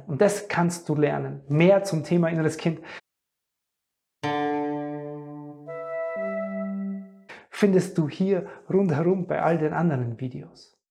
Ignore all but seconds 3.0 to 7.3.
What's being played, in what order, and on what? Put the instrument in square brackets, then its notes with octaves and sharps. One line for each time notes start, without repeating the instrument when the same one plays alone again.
[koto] D3
[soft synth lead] B4 [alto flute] E5
[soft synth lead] G3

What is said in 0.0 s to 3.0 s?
Und das kannst du lernen. Mehr zum Thema inneres Kind